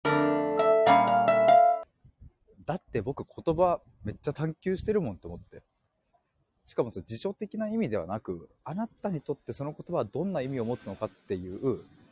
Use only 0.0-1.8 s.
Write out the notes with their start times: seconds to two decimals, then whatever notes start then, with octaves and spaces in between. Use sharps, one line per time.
0.05 F2 D3 A3 D4 A#4
0.59 E5
0.86 A#2 G3 C#4 F5
1.07 F5
1.28 E5
1.48 F5